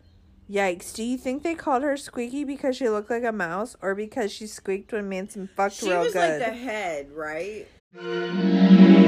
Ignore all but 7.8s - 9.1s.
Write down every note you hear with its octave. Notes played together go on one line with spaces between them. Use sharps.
F3 F4 A#4 F#6
F#3 G3 A#3 C#4 E4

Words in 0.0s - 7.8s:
Yikes. Do you think they called her Squeaky because she looked like a mouse or because she squeaked when Manson fucked She real was like the head, right?